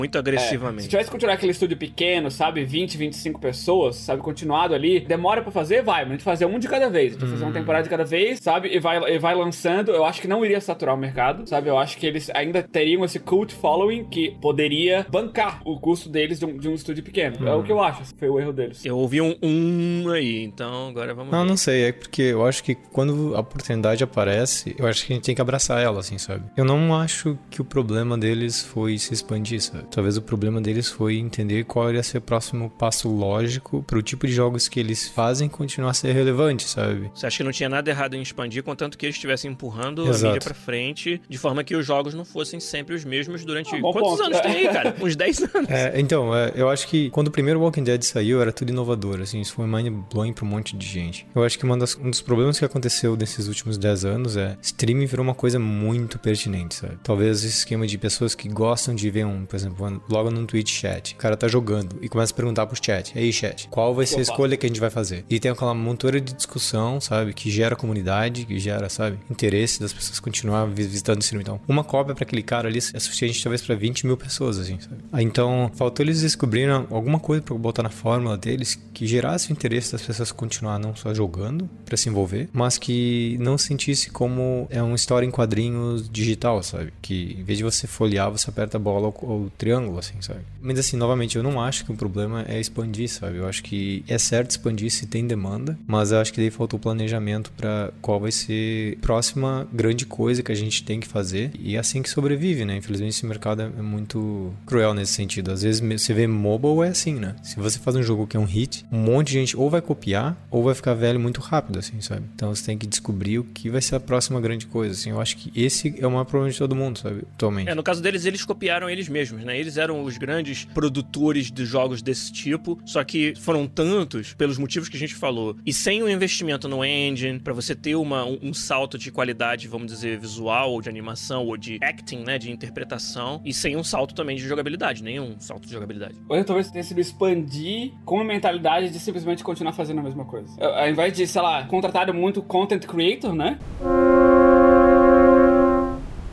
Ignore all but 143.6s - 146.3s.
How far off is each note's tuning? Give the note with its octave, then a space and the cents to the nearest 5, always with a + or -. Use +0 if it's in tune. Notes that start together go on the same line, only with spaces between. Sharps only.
C4 +20 F4 +10 C#5 +0